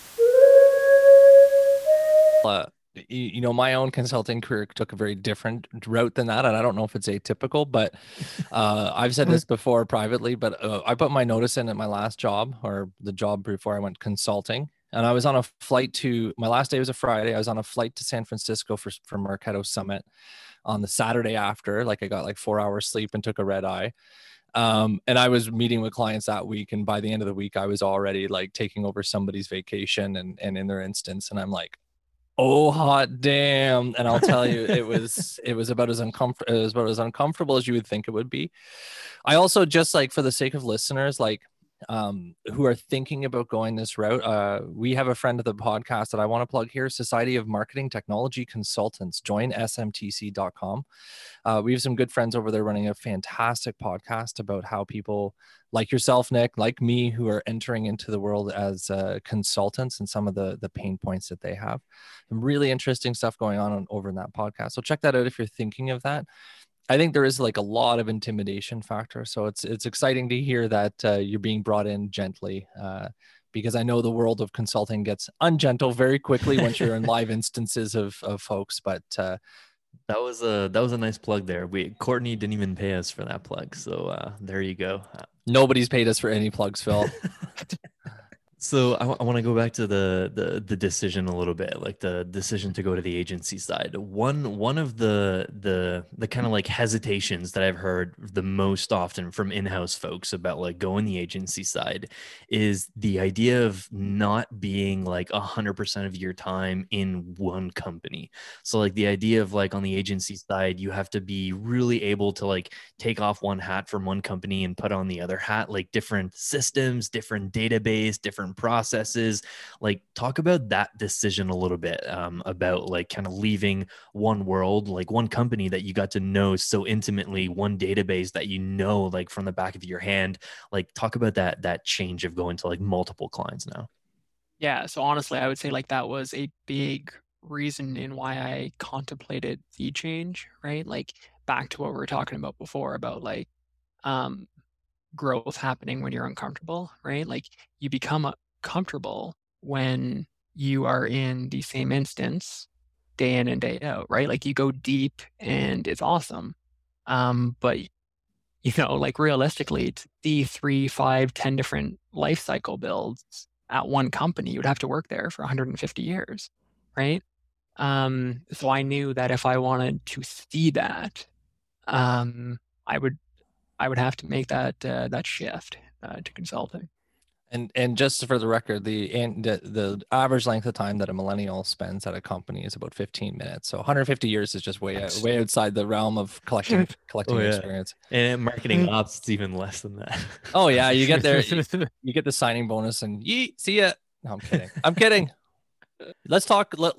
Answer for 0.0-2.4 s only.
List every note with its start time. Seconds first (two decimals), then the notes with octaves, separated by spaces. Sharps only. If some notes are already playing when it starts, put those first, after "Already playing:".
0.18 A#4
0.26 B4
0.33 C5
0.41 C#5
1.87 D#5
2.23 D#5